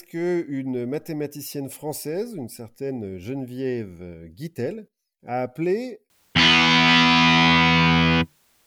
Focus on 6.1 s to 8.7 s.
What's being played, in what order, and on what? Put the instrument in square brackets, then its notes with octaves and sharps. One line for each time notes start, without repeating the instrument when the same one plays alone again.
[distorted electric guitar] E2 B3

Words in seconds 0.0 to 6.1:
que une mathématicienne française, une certaine Geneviève Guitel, a appelé